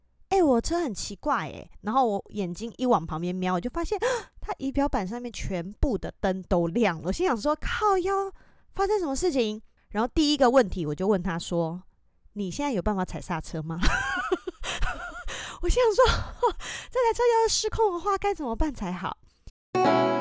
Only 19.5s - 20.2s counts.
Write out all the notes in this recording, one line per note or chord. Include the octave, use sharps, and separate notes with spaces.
F#4
B2 G#3 C#4 E4